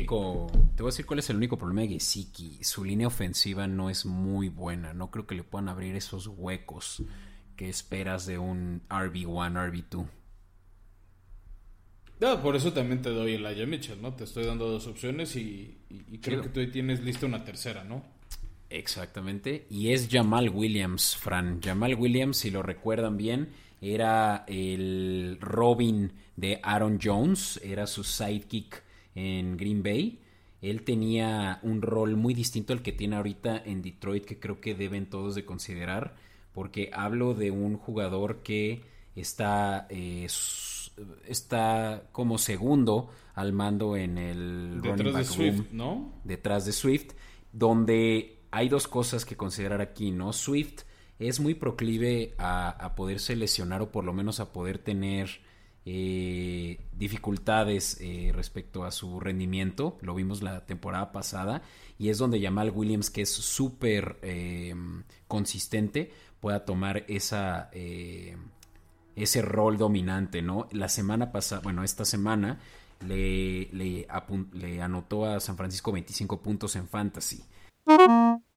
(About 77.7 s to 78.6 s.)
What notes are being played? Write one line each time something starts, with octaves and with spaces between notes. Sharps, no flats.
D#4
F#4
A#3